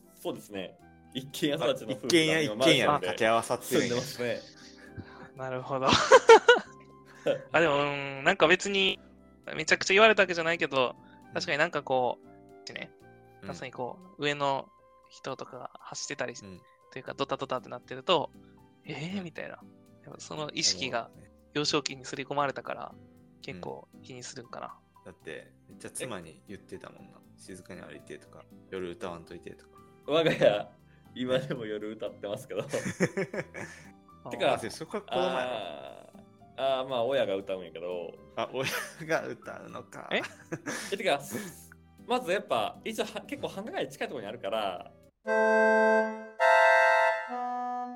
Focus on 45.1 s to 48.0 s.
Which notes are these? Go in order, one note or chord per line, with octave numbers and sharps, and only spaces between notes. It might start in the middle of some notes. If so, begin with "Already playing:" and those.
A3 C5
C5 E5 F5 A5 A#5
B3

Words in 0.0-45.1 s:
そうですね。一軒家育ちの一軒家一軒家が掛け合わさってる。んやでますね。なるほど。あ、でも、うん、なんか別に、めちゃくちゃ言われたわけじゃないけど、確かになんかこう、ね、うんまさにこう、上の人とかが走ってたりし、うんというか、ドタドタってなってると、えー、みたいな。やっぱその意識が幼少期に刷り込まれたから、結構気にするんかな。だって、めっちゃ妻に言ってたもんな。静かに歩いてとか、夜歌わんといてとか。我が家今でも夜歌ってますけどてかあ、そこは子供やろ。あまあ親が歌うんやけどあ、親が歌うのか。え？えてかまずやっぱ一応は結構繁華街近いところにあるから